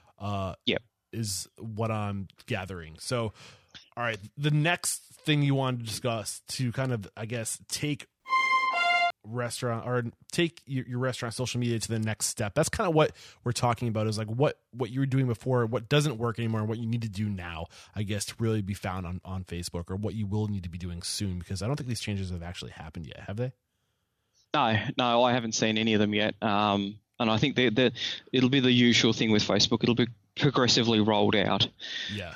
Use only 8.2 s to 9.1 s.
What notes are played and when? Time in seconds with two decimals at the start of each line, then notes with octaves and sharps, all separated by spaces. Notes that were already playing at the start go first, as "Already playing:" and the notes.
8.31 C6
8.74 F5